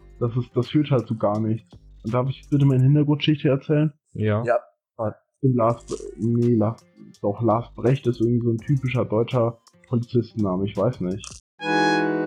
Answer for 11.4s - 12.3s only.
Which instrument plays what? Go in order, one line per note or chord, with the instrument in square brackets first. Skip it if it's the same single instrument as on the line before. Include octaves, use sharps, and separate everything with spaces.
[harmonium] E3 G#3 D#4 F#4 B4 [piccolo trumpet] G#5